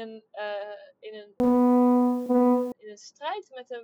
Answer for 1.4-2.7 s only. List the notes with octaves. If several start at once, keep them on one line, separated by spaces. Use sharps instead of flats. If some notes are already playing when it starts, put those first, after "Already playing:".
Already playing: B3
B3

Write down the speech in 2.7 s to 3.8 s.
in een strijd met,